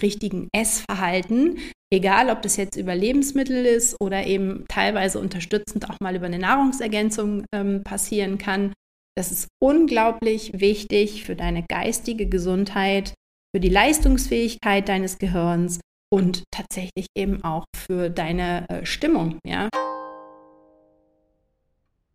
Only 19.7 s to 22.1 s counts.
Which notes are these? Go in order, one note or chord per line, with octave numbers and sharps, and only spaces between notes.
D#3 G#3 D#4 C5